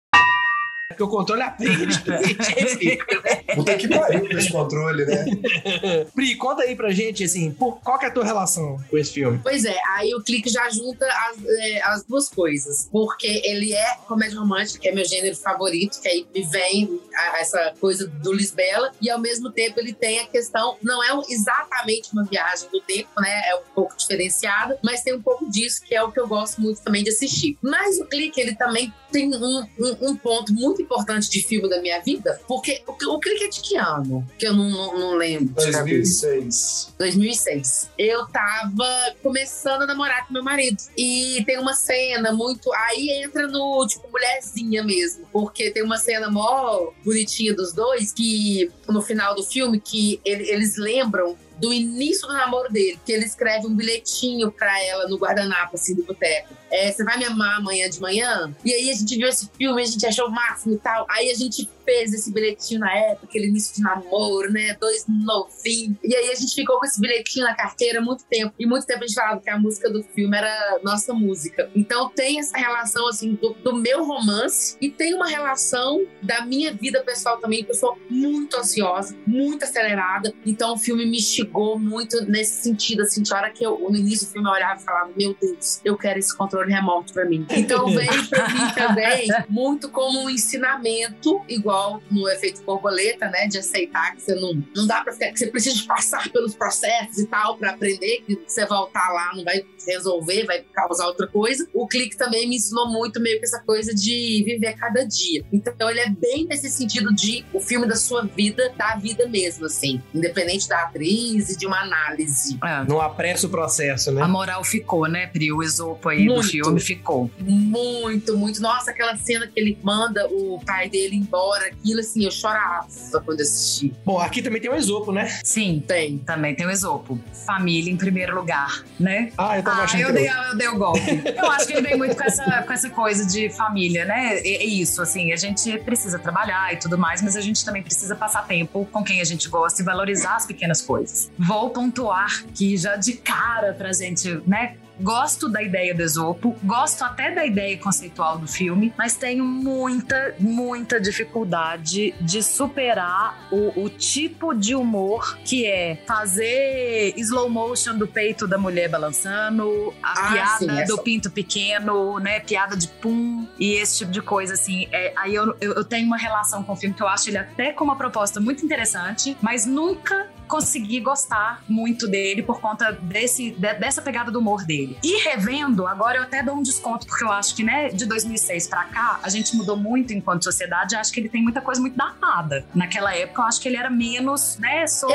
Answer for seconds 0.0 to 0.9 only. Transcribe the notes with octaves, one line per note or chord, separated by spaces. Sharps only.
B5 D6 A#6 E7 F7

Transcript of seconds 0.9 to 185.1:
Porque o controle aprende. Puta que pariu com esse controle, né? Pri, conta aí pra gente, assim, por, qual que é a tua relação com esse filme? Pois é, aí o clique já junta as, é, as duas coisas. Porque ele é comédia romântica, que é meu gênero favorito, que aí me vem a- essa coisa do Lisbela, e ao mesmo tempo ele tem a questão, não é um- exatamente uma viagem do tempo, né? É um pouco diferenciada, mas tem um pouco disso, que é o que eu gosto muito também de assistir. Mas o clique, ele também tem um, um- um ponto muito importante de filme da minha vida, porque o, o clique é de que ano? Que eu não, não, não lembro. de cabeça. 2006. 2006. Eu tava começando a namorar com meu marido. E tem uma cena muito. Aí entra no, tipo, mulherzinha mesmo. Porque tem uma cena mó bonitinha dos dois, que no final do filme, que ele- eles lembram do início do namoro dele, que ele escreve um bilhetinho pra ela no guardanapo, assim, do boteco. É, você vai me amar amanhã de manhã? E aí a gente viu esse filme, a gente achou o máximo e tal. Aí a gente fez esse bilhetinho na época, aquele início de namoro, né? Dois novinhos. E aí a gente ficou com esse bilhetinho na carteira muito tempo. E muito tempo a gente falava que a música do filme era nossa música. Então tem essa relação, assim, do, do meu romance e tem uma relação da minha vida pessoal também, eu sou muito ansiosa, muito acelerada. Então o filme me instigou muito nesse sentido, assim, de hora que eu, no início do filme eu olhava e falava, meu Deus, eu quero esse controle remoto pra mim. Então veio pra mim também muito como um ensinamento, igual no efeito borboleta, né? De aceitar que você não, não dá pra ficar, que você precisa passar pelos processos e tal pra aprender, que você voltar lá não vai resolver, vai causar outra coisa. O clique também me ensinou muito meio que essa coisa de viver cada dia. Então ele é bem nesse sentido de o filme da sua vida, da vida mesmo, assim. Independente da atriz de uma análise. É. Não apressa o processo, né? A moral ficou, né, Pri? O Esopo aí do Muito. filme ficou. Muito, muito. Nossa, aquela cena que ele manda o pai dele embora, aquilo assim, eu chorava quando assisti. Bom, aqui também tem um Esopo, né? Sim, Tem. também tem o Esopo. Família em primeiro lugar, né? Ah, eu tava Ah, achando eu que dei, eu dei o golpe. Eu acho que ele vem muito com essa, com essa coisa de família, né? É, é isso, assim, a gente precisa trabalhar e tudo mais, mas a gente também precisa passar tempo com quem a gente gosta e valorizar as pequenas coisas. Vou pontuar que já de cara pra gente, né? gosto da ideia do Esopo, gosto até da ideia conceitual do filme, mas tenho muita, muita dificuldade de superar o, o tipo de humor que é fazer slow motion do peito da mulher balançando, a Ah, piada sim, do pinto pequeno, né? Piada de pum e esse tipo de coisa, assim. É, aí eu, eu, eu tenho uma relação com o filme que eu acho ele até com uma proposta muito interessante, mas nunca consegui gostar muito dele por conta desse, de- dessa pegada do humor dele. E revendo, agora eu até dou um desconto, porque eu acho que, né, de 2006 pra cá, a gente mudou muito enquanto sociedade, eu acho que ele tem muita coisa muito datada. Naquela época, eu acho que ele era menos, né, solto.